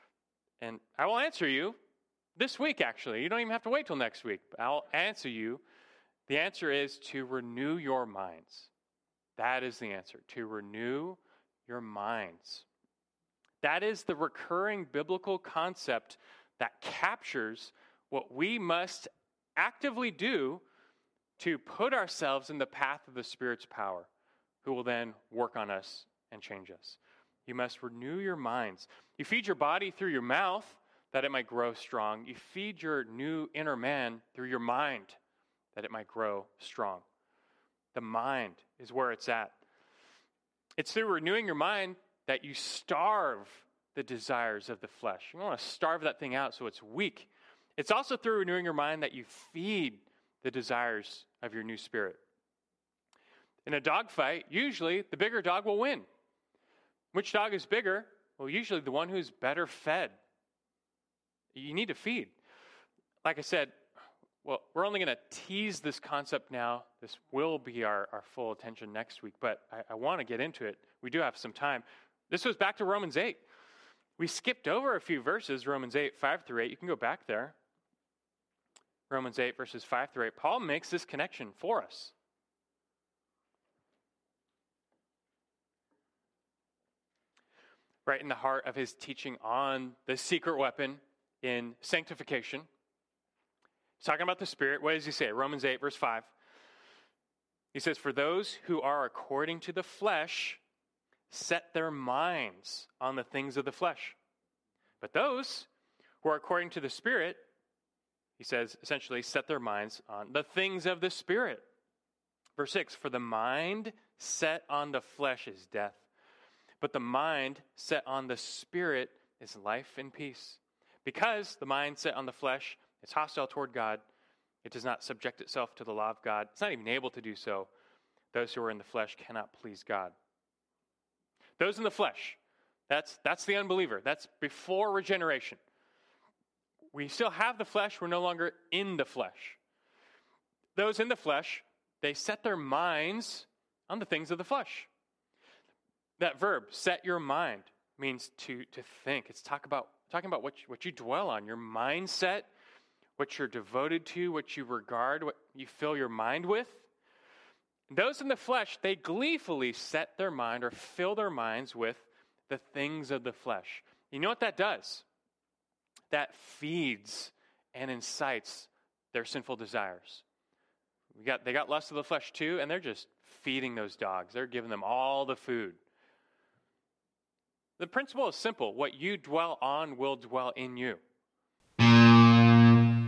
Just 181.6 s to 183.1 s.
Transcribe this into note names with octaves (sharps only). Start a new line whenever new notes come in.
A#2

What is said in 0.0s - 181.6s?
And I will answer you this week, actually. You don't even have to wait till next week. I'll answer you. The answer is to renew your minds. That is the answer, to renew your minds. That is the recurring biblical concept that captures what we must actively do to put ourselves in the path of the Spirit's power, who will then work on us and change us. You must renew your minds. You feed your body through your mouth that it might grow strong. You feed your new inner man through your mind that it might grow strong. The mind is where it's at. It's through renewing your mind that you starve the desires of the flesh. You want to starve that thing out so it's weak. It's also through renewing your mind that you feed the desires of your new spirit. In a dog fight, usually the bigger dog will win. Which dog is bigger? Well, usually the one who's better fed. You need to feed. Like I said, well, we're only going to tease this concept now. This will be our, our full attention next week, but I, I want to get into it. We do have some time. This was back to Romans 8. We skipped over a few verses, Romans 8, 5 through 8. You can go back there. Romans 8, verses 5 through 8. Paul makes this connection for us. Right in the heart of his teaching on the secret weapon in sanctification. He's talking about the Spirit. What does he say? Romans 8, verse 5. He says, For those who are according to the flesh set their minds on the things of the flesh. But those who are according to the Spirit, he says, essentially, set their minds on the things of the Spirit. Verse 6 For the mind set on the flesh is death, but the mind set on the Spirit is life and peace. Because the mind set on the flesh is hostile toward God. It does not subject itself to the law of God. It's not even able to do so. Those who are in the flesh cannot please God. Those in the flesh, that's, that's the unbeliever. That's before regeneration. We still have the flesh, we're no longer in the flesh. Those in the flesh, they set their minds on the things of the flesh. That verb, set your mind, means to, to think. It's talk about, talking about what you, what you dwell on, your mindset, what you're devoted to, what you regard, what you fill your mind with. Those in the flesh, they gleefully set their mind or fill their minds with the things of the flesh. You know what that does? That feeds and incites their sinful desires. We got, they got lust of the flesh too, and they're just feeding those dogs. They're giving them all the food. The principle is simple what you dwell on will dwell in you.